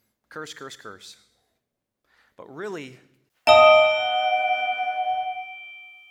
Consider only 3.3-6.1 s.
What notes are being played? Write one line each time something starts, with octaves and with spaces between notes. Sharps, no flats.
D#5 F5 F#5 A5 D#6 D7 G7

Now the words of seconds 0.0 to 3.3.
curse, curse, curse. But really,